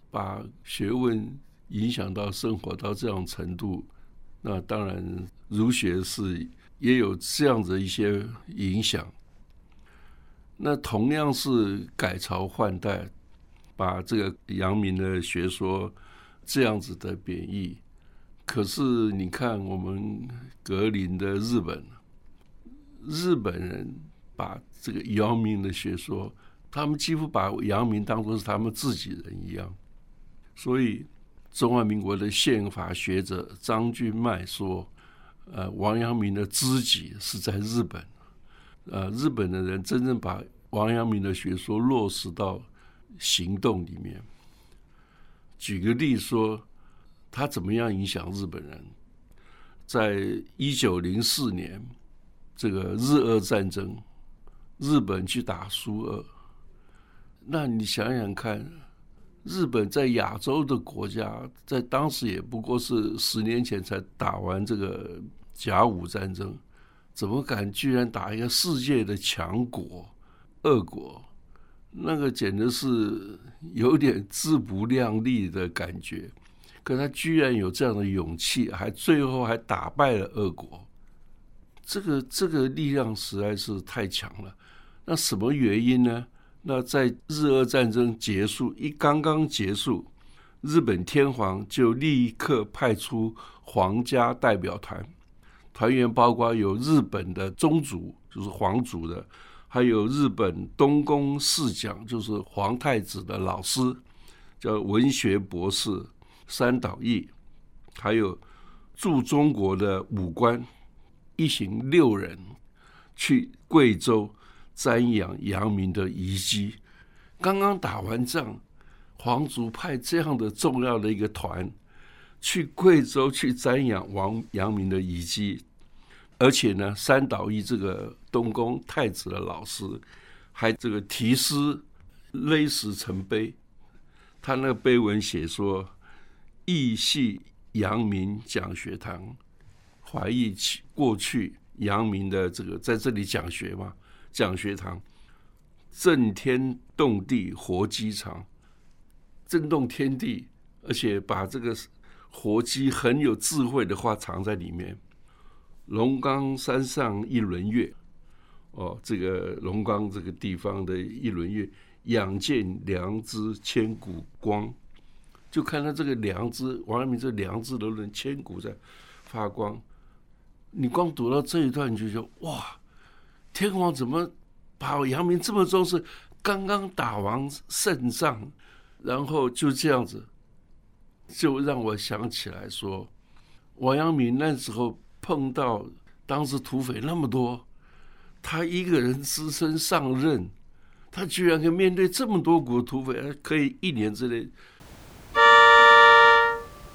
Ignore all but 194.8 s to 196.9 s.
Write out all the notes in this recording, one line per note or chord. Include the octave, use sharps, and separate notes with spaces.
A#4 D5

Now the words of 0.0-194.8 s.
把学问影响到生活到这样程度，那当然儒学是也有这样的一些影响。那同样是改朝换代，把这个阳明的学说这样子的贬义。可是你看，我们格林的日本，日本人把这个阳明的学说，他们几乎把阳明当作是他们自己人一样。所以，中华民国的宪法学者张君迈说：“呃，王阳明的知己是在日本，呃，日本的人真正把王阳明的学说落实到行动里面。”举个例说。他怎么样影响日本人？在一九零四年，这个日俄战争，日本去打苏俄，那你想想看，日本在亚洲的国家，在当时也不过是十年前才打完这个甲午战争，怎么敢居然打一个世界的强国俄国？那个简直是有点自不量力的感觉。可他居然有这样的勇气，还最后还打败了俄国，这个这个力量实在是太强了。那什么原因呢？那在日俄战争结束一刚刚结束，日本天皇就立刻派出皇家代表团，团员包括有日本的宗族，就是皇族的，还有日本东宫侍讲，就是皇太子的老师，叫文学博士三岛义，还有驻中国的武官，一行六人去贵州瞻仰阳明的遗迹。刚刚打完仗，皇族派这样的重要的一个团。去贵州去瞻仰王阳明的遗迹，而且呢，三岛义这个东宫太子的老师，还这个题诗勒石成碑，他那个碑文写说：“忆系阳明讲学堂，怀忆起过去阳明的这个在这里讲学嘛，讲学堂震天动地活鸡场，震动天地，而且把这个。”活鸡很有智慧的话藏在里面。龙冈山上一轮月，哦，这个龙冈这个地方的一轮月，仰见良知千古光，就看到这个良知，王阳明这良知的论千古在发光。你光读到这一段，你就说哇，天皇怎么把阳明这么重视？刚刚打完胜仗，然后就这样子。就让我想起来说，王阳明那时候碰到当时土匪那么多，他一个人只身上任，他居然可以面对这么多股土匪，可以一年之内